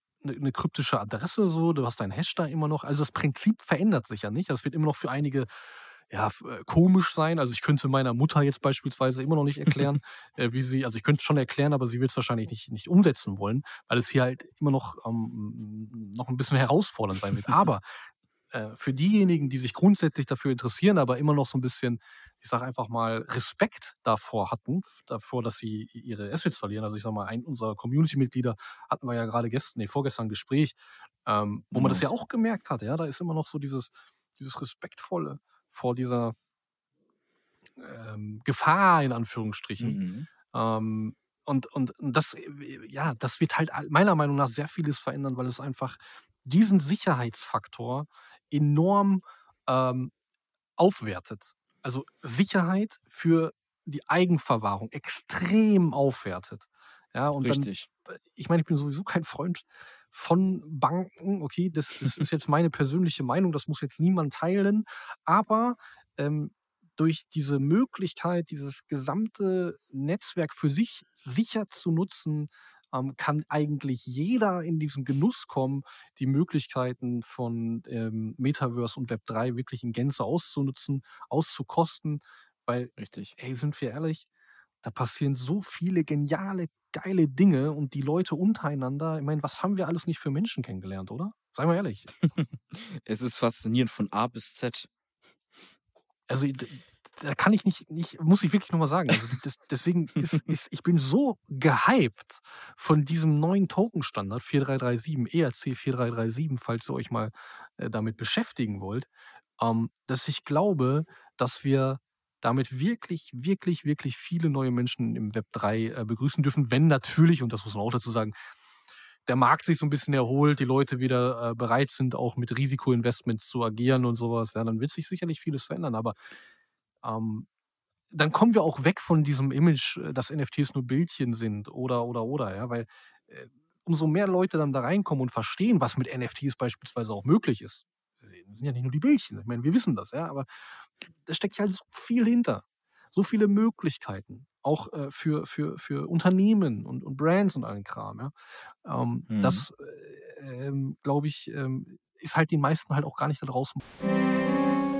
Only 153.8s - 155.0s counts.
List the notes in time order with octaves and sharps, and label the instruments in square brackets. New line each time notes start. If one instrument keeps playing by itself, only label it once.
[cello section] E3 G3 C4
[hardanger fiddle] C#4 C#5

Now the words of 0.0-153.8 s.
eine, eine kryptische Adresse so, du hast deinen Hash da immer noch. Also das Prinzip verändert sich ja nicht. Das wird immer noch für einige ja, äh, komisch sein. Also ich könnte meiner Mutter jetzt beispielsweise immer noch nicht erklären, äh, wie sie, also ich könnte es schon erklären, aber sie wird es wahrscheinlich nicht, nicht umsetzen wollen, weil es hier halt immer noch, ähm, noch ein bisschen herausfordernd sein wird. Aber äh, für diejenigen, die sich grundsätzlich dafür interessieren, aber immer noch so ein bisschen, ich sage einfach mal, Respekt davor hatten, davor, dass sie ihre Assets verlieren. Also ich sage mal, ein unserer Community-Mitglieder hatten wir ja gerade gestern, nee, vorgestern ein Gespräch, ähm, wo man das ja auch gemerkt hat, ja, da ist immer noch so dieses, dieses Respektvolle vor dieser ähm, Gefahr in Anführungsstrichen. Mhm. Ähm, und, und das, ja, das wird halt meiner Meinung nach sehr vieles verändern, weil es einfach diesen Sicherheitsfaktor enorm ähm, aufwertet. Also Sicherheit für die Eigenverwahrung extrem aufwertet. Ja, und Richtig. dann, ich meine, ich bin sowieso kein Freund von Banken. Okay, das, das ist jetzt meine persönliche Meinung, das muss jetzt niemand teilen. Aber ähm, durch diese Möglichkeit, dieses gesamte Netzwerk für sich sicher zu nutzen, ähm, kann eigentlich jeder in diesen Genuss kommen, die Möglichkeiten von ähm, Metaverse und Web3 wirklich in Gänze auszunutzen, auszukosten. Weil, Richtig. ey, sind wir ehrlich, da passieren so viele geniale geile Dinge und die Leute untereinander, ich meine, was haben wir alles nicht für Menschen kennengelernt, oder? Seien wir ehrlich. es ist faszinierend von A bis Z. Also da kann ich nicht, nicht muss ich wirklich nochmal sagen. Also das, deswegen ist, ist, ich bin so gehypt von diesem neuen Token-Standard 4337, ERC 4337, falls ihr euch mal äh, damit beschäftigen wollt, ähm, dass ich glaube, dass wir damit wirklich, wirklich, wirklich viele neue Menschen im Web 3 äh, begrüßen dürfen, wenn natürlich, und das muss man auch dazu sagen, der Markt sich so ein bisschen erholt, die Leute wieder äh, bereit sind, auch mit Risikoinvestments zu agieren und sowas, ja, dann wird sich sicherlich vieles verändern. Aber ähm, dann kommen wir auch weg von diesem Image, äh, dass NFTs nur Bildchen sind oder oder oder, ja, weil äh, umso mehr Leute dann da reinkommen und verstehen, was mit NFTs beispielsweise auch möglich ist, sind ja nicht nur die Bildchen. Ich meine, wir wissen das, ja, aber da steckt ja halt so viel hinter. So viele Möglichkeiten. Auch äh, für, für, für Unternehmen und, und Brands und allen Kram, ja. Ähm, mhm. Das, äh, ähm, glaube ich, ähm, ist halt den meisten halt auch gar nicht da draußen